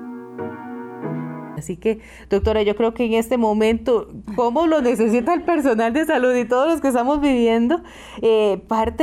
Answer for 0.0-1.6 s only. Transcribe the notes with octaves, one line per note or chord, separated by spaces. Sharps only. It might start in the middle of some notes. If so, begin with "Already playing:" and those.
Already playing: B2 A#3 D#4 F#4 A#4
B2 A#3 D#4 F#4 A#4
D#3 G#3 B3 E4 G#4